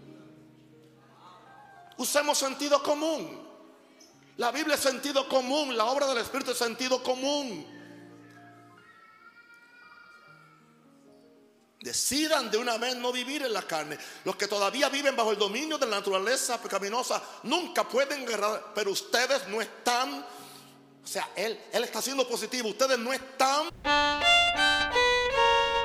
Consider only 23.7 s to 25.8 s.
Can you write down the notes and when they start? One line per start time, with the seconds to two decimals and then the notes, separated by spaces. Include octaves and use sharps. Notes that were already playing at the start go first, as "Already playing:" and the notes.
23.86 D4
24.23 F5
24.55 D4 G5
24.92 B4
25.32 A#4 C#5